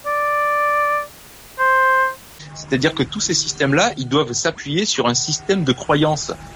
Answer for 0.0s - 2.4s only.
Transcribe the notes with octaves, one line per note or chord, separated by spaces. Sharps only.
D5
C5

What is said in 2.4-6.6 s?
C'est-à-dire que tous ces systèmes-là, ils doivent s'appuyer sur un système de croyance,